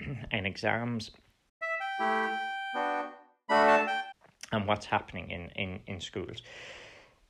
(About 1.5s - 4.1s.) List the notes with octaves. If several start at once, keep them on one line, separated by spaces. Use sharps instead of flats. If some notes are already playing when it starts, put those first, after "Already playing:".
E5
G5
A3 E4 G4
B3 D4 F#4
A3 D4 F#4 B5
A5
G5